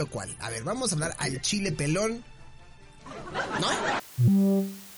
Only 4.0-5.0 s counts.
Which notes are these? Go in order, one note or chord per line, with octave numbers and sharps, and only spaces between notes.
B2
A#2
G3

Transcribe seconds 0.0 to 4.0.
o cual. A ver, vamos a hablar al chile pelón. ¿No?